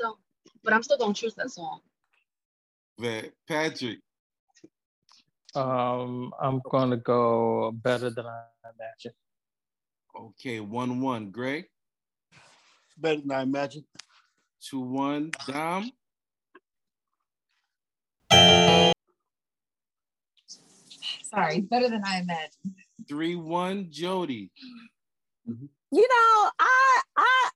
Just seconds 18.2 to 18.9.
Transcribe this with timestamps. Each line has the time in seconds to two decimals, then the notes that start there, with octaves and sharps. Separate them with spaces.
18.31 F2 E5 G5
18.49 F2
18.68 E3